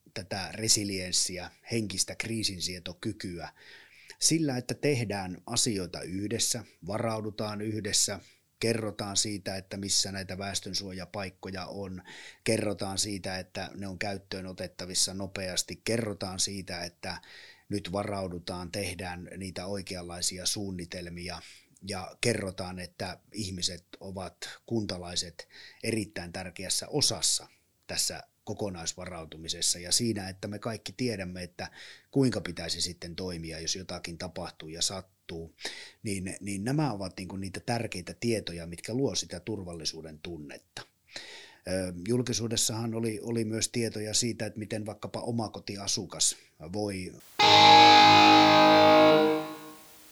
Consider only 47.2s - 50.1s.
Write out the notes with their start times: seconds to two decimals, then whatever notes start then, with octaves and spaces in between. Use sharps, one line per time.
47.40 D#3 G#4